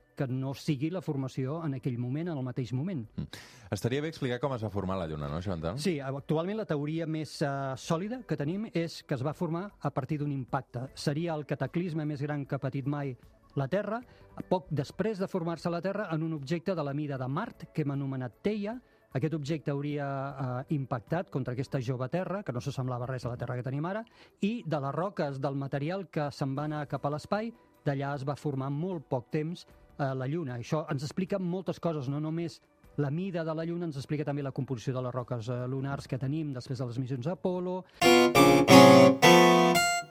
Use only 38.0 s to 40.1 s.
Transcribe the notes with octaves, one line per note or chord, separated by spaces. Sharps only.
B2 F4
A#1 C#3 D6
A2 C3 F#3 C#4 G#4
F3 A3 B3
F5